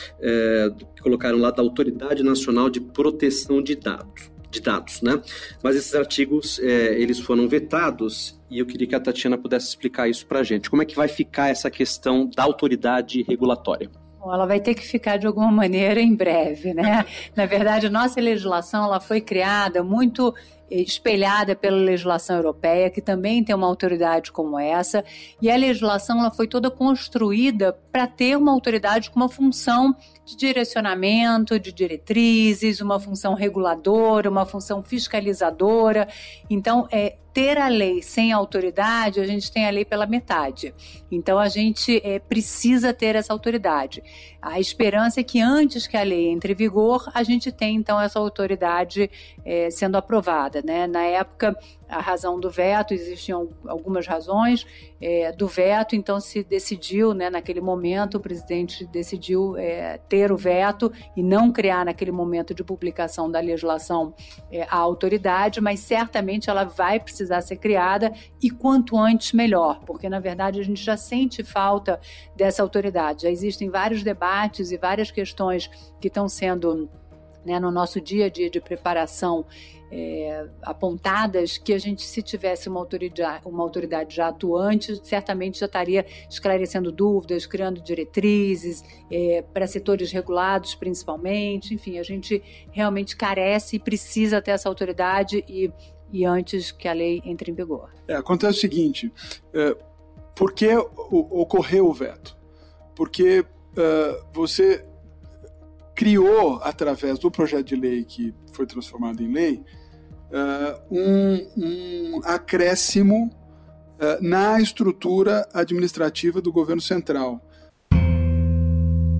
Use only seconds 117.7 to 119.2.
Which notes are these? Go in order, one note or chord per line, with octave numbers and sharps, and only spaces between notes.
E2 F3